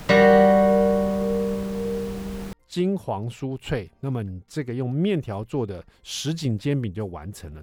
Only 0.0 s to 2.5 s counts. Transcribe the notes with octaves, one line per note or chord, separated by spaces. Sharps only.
G3 F#4 A#4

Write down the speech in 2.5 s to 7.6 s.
金黄酥脆，那么你这个用面条做的什锦煎饼就完成了。